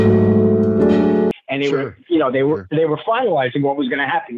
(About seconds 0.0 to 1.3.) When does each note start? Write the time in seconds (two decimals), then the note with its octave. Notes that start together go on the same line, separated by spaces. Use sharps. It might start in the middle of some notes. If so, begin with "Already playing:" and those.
Already playing: G#2 F#3 A3
0.77 F#3 A3 D4 G#4